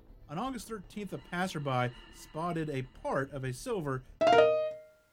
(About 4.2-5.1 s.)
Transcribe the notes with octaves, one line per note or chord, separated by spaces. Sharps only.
E5
F5
A#4
D#5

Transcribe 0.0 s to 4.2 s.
On August 13th, a passerby spotted a part of a silver